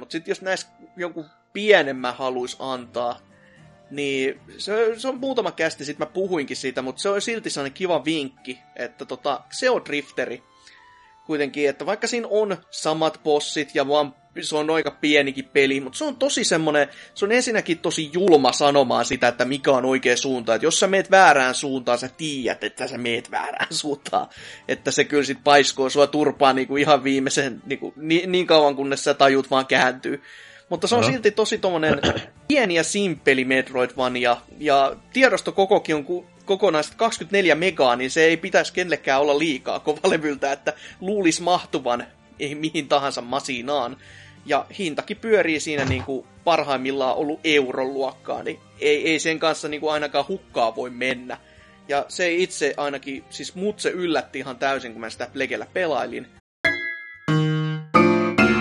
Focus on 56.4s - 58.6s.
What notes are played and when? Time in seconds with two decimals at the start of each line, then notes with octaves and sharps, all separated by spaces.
56.65 G#6 B6 C7
57.28 D#3
57.94 A2 F3 D4 D#6 C#7 D7
58.38 D2 A#2 F6 C7 D#7 E7